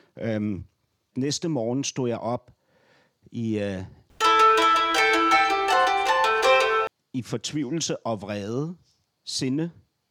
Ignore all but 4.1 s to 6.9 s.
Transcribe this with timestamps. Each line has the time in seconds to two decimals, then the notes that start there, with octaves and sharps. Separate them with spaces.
4.21 E4 A4
4.39 A3
4.57 E4 A4
4.76 E4
4.94 A4 E5 G5
5.13 E4
5.31 A4 E5 G5
5.50 G4
5.68 C5 F#5 A5
5.87 G4
6.06 C5 F#5 A5
6.24 A3
6.43 C4 G4 C5
6.60 A3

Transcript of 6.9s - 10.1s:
i fortvivlelse og vrede, sinde,